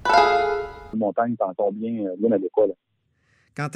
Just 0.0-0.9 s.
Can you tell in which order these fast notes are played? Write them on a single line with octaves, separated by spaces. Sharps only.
B4 A4 F5 G#4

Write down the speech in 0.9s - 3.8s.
de montagne, c'est encore bien, euh, bien adéquat. Là. Quand